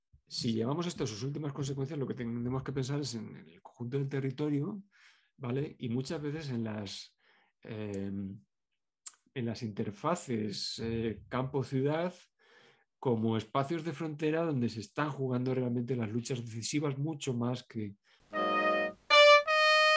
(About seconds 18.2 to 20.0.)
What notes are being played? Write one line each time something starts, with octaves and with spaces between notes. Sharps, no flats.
G#2 F#3 A#3 D#5
D5
D#5